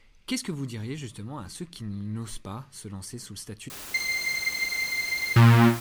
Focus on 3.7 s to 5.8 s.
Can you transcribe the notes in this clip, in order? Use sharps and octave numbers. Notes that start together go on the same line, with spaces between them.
C7
A#2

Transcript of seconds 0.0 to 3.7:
Qu'est-ce que vous diriez justement à ceux qui n'osent pas se lancer sous le statut